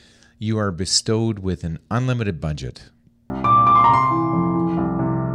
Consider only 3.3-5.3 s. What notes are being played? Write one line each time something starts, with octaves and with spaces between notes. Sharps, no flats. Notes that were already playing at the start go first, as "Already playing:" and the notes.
Already playing: C2
A#2 D6
A#2 D6
C6
A#5
C3 C6
E3
F2
E3
C2
C3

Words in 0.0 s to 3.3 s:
you are bestowed with an unlimited budget.